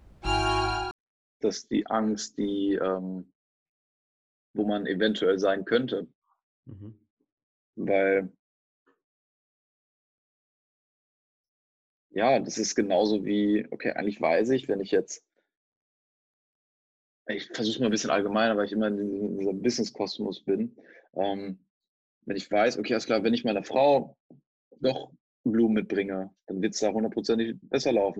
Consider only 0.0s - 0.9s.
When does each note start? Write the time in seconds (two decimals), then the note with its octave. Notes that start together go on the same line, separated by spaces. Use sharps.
0.25 G#1 E4 F#4 G5 G#5 F6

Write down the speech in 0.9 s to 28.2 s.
Das ist die Angst, die, ähm, wo man eventuell sein könnte. Mhm. Weil, ja, das ist genauso wie, okay, eigentlich weiß ich, wenn ich jetzt, ich versuche es mal ein bisschen allgemeiner, weil ich immer in diesem, diesem Business-Kosmos bin. Ähm, wenn ich weiß, okay, alles klar, wenn ich meiner Frau doch Blumen mitbringe, dann wird es da hundertprozentig besser laufen.